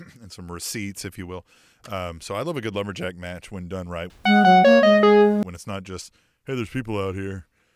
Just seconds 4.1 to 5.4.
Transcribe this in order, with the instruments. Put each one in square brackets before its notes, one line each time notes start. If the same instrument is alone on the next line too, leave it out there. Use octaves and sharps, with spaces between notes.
[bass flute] G#3 [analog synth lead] F#5
[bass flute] F#3 [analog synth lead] F#5
[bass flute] A#3 [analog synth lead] C#5
[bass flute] G#3 [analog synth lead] D#5
[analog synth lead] G#4